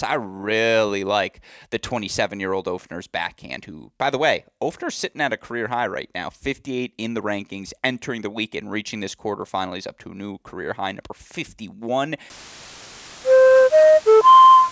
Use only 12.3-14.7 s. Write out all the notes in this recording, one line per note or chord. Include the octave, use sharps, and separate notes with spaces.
C5
D#5
A4
C6